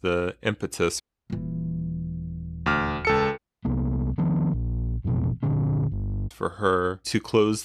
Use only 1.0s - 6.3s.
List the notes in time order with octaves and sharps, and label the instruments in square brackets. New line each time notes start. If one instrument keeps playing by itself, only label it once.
[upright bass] D#1 E3
[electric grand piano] D2 D6 F6
C#2 A4 C#7
[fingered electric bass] C2 A#3 B3
D#3 F3 B3 D4
A#1
E1 A1 F2 B2
G1 A#2 D3 C#4
G1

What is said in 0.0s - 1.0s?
the impetus